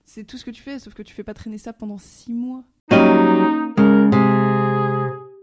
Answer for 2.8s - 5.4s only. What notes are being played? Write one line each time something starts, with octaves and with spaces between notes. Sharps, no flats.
F#3 G3 A#3 C#4 D#4 G4 D#5
C#3 G#3 A#4
C3 G#4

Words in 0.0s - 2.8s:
C'est tout ce que tu fais, sauf que tu fais pas traîner ça pendant six mois.